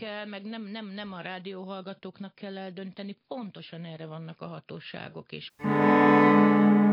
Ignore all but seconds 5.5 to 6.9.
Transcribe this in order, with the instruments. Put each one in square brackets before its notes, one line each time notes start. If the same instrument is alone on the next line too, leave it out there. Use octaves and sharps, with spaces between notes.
[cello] D3 B3 [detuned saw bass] G#3